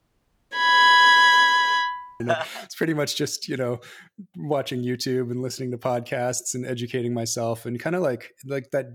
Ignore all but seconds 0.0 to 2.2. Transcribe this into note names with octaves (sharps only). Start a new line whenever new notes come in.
B5 G#6